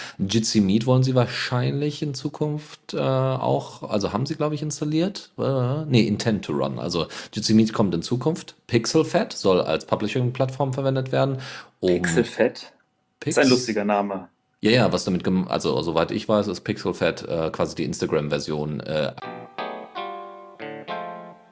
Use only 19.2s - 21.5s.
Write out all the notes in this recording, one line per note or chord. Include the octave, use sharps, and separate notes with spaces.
A#1 B2 G4
F#3 A3 B3 D#4 G4 G#4
G3 F4 F#4
A2 D3
F3 G#3 A3 F4 A4 G5